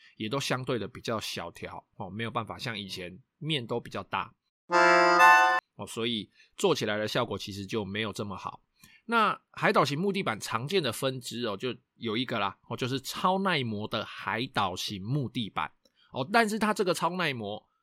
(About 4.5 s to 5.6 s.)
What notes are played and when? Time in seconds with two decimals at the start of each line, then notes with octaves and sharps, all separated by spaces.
4.72 F3 E4
5.19 F#5 A5 C6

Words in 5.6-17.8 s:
哦，所以做起来的效果其实就没有这么好。那海岛型木地板常见的分支哦，就有一个啦哦，就是超耐磨的海岛型木地板哦，但是它这个超耐磨。